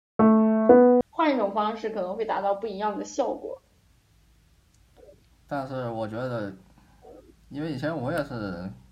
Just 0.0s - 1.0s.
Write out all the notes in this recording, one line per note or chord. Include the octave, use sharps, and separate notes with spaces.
A3
B3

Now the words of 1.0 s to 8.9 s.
换一种方式可能会达到不一样的效果。但是我觉得，因为以前我也是